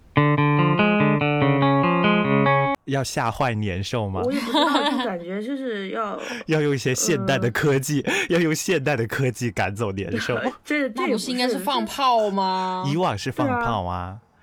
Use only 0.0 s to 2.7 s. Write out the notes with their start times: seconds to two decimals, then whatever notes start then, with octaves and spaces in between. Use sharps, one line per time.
0.17 D3
0.38 D3
0.59 F3
0.79 G#3
1.00 D3
1.21 D3
1.42 C#3
1.62 C#4
1.83 F3
2.04 G#3
2.24 C#3
2.46 C#4